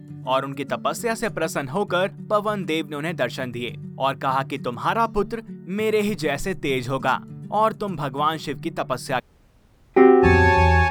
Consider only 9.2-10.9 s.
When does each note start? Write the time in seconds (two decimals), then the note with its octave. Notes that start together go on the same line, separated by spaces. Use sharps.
9.96 C4 F#4 G4
10.23 D1 F2 B3 C#5 G#5 A5
10.57 E2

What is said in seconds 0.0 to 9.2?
और उनकी तपस्या से प्रसन्न होकर पवन देव ने उन्हें दर्शन दिए और कहा कि तुम्हारा पुत्र मेरे ही जैसे तेज होगा और तुम भगवान शिव की तपस्या